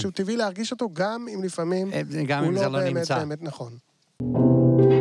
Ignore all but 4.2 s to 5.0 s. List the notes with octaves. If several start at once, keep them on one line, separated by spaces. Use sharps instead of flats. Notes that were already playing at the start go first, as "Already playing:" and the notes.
Already playing: E1
E2 C3 E3
G4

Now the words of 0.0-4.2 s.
שהוא טבעי להרגיש אותו, גם אם לפעמים אה, גם הוא אם לא זה לא באמת נמצא. באמת נכון.